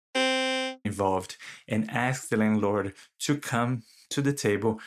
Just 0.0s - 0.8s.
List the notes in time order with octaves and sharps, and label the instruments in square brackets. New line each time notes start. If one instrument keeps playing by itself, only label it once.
[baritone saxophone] C4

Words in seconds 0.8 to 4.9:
involved and asked the landlord to come to the table.